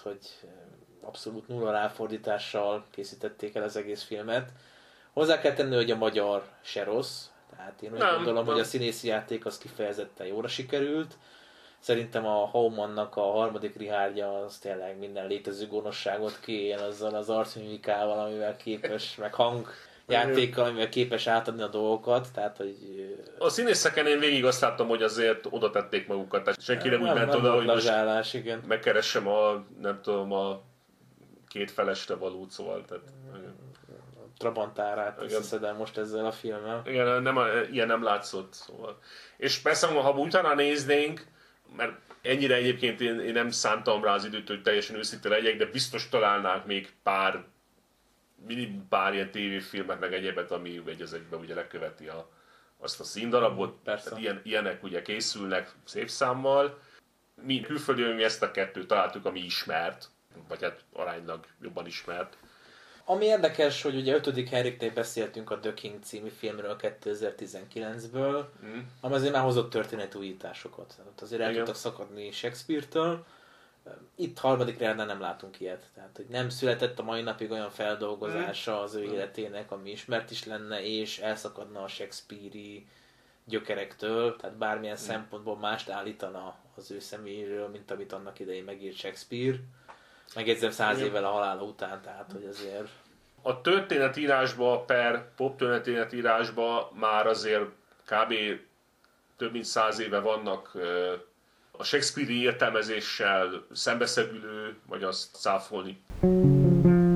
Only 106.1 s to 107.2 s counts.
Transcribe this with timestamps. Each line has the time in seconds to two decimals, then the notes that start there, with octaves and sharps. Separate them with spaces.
106.23 F#3
106.44 C#3
106.64 F3
106.85 F3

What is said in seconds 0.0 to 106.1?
hogy abszolút nulla ráfordítással készítették el az egész filmet. Hozzá kell tenni, hogy a magyar se rossz, tehát én úgy Nem, gondolom, nem. hogy a színészi játék az kifejezetten jóra sikerült. Szerintem a Haumannak a harmadik rihárdja az tényleg minden létező gonoszságot kiél azzal az arcmimikával, amivel képes, meg hang játékkal, amivel képes átadni a dolgokat, tehát hogy A színészeken én végig azt láttam, hogy azért oda tették magukat, tehát senki nem úgy ment nem oda, hogy lazsálás, igen. megkeressem a, nem tudom, a két feleste valót, szóval, tehát, igen. Trabantárát összeszedem most ezzel a filmmel. Igen, nem, ilyen nem látszott. Szóval. És persze, ha utána néznénk, mert ennyire egyébként én, én nem szántam rá az időt, hogy teljesen őszinte legyek, de biztos találnánk még pár, minimum pár ilyen tévéfilmet, meg egyebet, ami egy az egyben ugye leköveti a, azt a színdarabot. Persze. Tehát ilyen, ilyenek ugye készülnek szép számmal. Mi külföldön mi ezt a kettőt találtuk, ami ismert, vagy hát aránylag jobban ismert. Ami érdekes, hogy ugye 5. Henriknél beszéltünk a The King című filmről 2019-ből, Mm. ami azért már hozott történeti újításokat. Tehát azért el Igen. tudtak szakadni Shakespeare-től. Itt harmadik reálnál nem látunk ilyet. Tehát, hogy nem született a mai napig olyan feldolgozása az ő életének, ami ismert is lenne, és elszakadna a Shakespeare-i gyökerektől, tehát bármilyen szempontból mást állítana az ő személyéről, mint amit annak idején megírt Shakespeare. Megjegyzem száz évvel a halála után, tehát hogy azért a történetírásba per pop történetírásba már azért kb. több mint száz éve vannak a Shakespeare-i értelmezéssel szembeszegülő, vagy azt száfolni